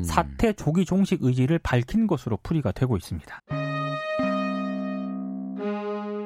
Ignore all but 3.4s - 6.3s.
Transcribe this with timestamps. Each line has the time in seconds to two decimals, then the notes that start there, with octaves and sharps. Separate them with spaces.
3.51 D3 C#4 D#5
4.19 G3 C4
5.59 G#3